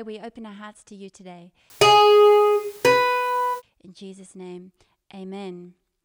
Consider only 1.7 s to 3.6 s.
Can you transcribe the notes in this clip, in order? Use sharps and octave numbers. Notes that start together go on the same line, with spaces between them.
G#4
B4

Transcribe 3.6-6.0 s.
In Jesus' name, amen.